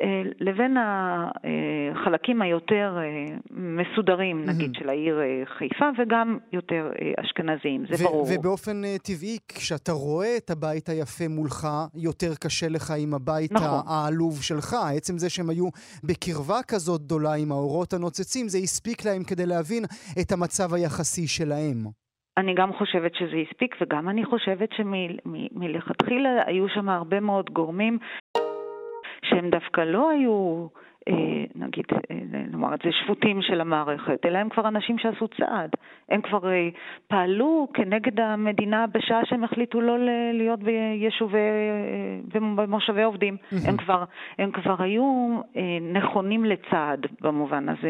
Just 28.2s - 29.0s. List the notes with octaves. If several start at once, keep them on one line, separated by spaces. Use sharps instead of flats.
D#3 G#4 A#4 A#5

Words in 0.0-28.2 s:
לבין החלקים היותר מסודרים, נגיד, של העיר חיפה, וגם יותר אשכנזיים, זה ברור. ובאופן טבעי, כשאתה רואה את הבית היפה מולך, יותר קשה לך עם הבית נכון. העלוב שלך. עצם זה שהם היו בקרבה כזאת גדולה עם האורות הנוצצים, זה הספיק להם כדי להבין את המצב היחסי שלהם. אני גם חושבת שזה הספיק, וגם אני חושבת שמלכתחילה היו שם הרבה מאוד גורמים